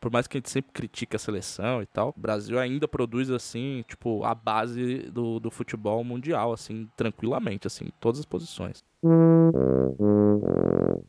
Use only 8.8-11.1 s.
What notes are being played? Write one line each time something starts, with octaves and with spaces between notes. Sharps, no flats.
E3
C2
G#2
F1